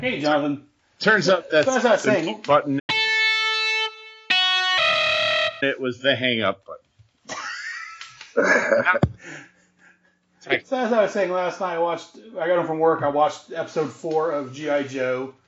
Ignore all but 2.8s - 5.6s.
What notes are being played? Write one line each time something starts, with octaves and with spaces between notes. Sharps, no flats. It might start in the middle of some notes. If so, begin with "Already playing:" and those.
A4
F#4
D#5 E5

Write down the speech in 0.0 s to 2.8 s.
Hey, Jonathan. Turns out that's So as the saying- button.